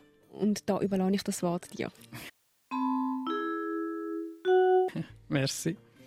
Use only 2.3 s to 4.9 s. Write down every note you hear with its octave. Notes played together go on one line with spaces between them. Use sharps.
C4 A5 B5
E4 G#4
F#4 F#5